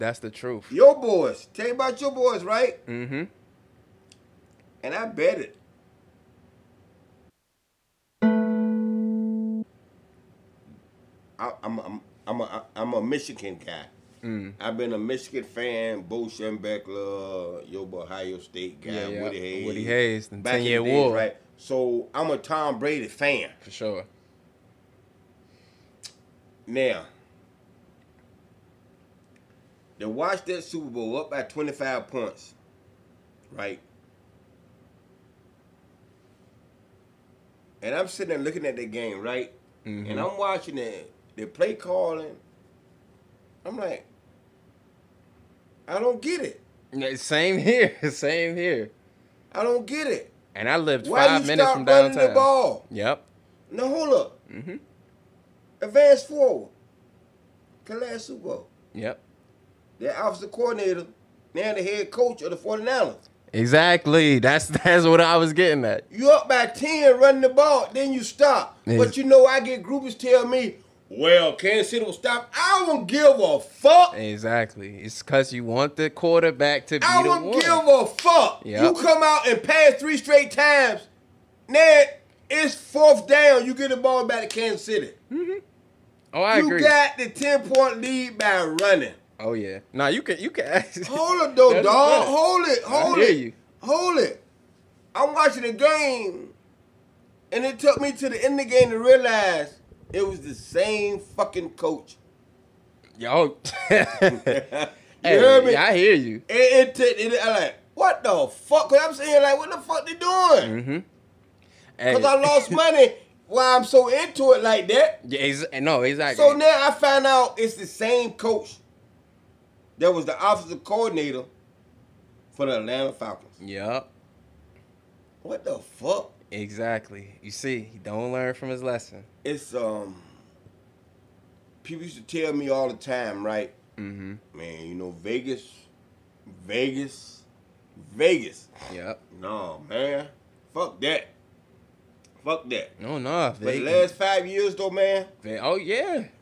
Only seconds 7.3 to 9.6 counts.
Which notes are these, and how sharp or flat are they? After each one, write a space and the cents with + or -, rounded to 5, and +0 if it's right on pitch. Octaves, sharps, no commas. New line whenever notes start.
A3 +0 B4 -10